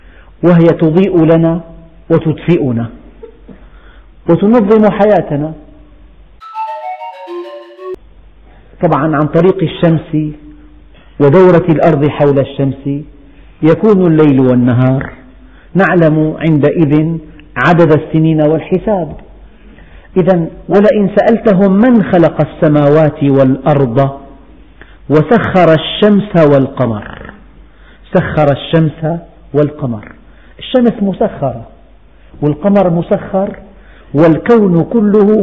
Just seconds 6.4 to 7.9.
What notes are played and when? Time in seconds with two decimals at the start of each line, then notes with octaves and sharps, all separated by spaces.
6.41 E6
6.54 A5
6.67 D#5
6.82 F#5
6.99 A#5
7.12 C#5
7.26 F4
7.43 D5
7.61 D5
7.77 F#4